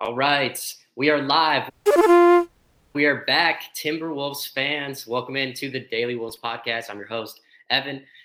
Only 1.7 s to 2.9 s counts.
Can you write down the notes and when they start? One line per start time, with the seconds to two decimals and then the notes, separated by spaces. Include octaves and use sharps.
1.86 G#4
1.91 D5
1.97 F4
2.02 A4
2.07 F4